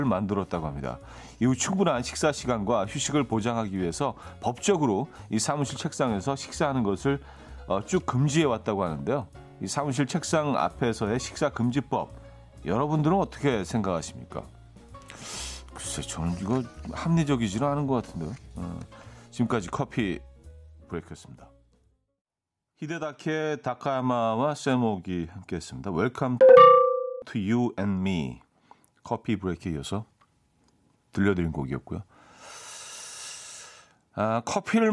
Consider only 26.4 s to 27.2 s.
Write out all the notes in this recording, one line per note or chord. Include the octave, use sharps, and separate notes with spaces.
C5
B4
D6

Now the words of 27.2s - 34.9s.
to you and me. 커피 브레이크에 이어서 들려드린 곡이었고요. 아, 커피를